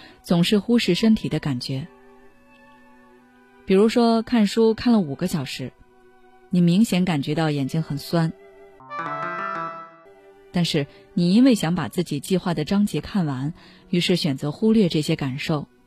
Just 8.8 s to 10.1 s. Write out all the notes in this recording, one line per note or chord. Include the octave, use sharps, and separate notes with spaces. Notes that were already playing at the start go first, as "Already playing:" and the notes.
Already playing: C3
D5
E3
D3 E5
F3
G3
E3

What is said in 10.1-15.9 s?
但是你因为想把自己计划的章节看完，于是选择忽略这些感受，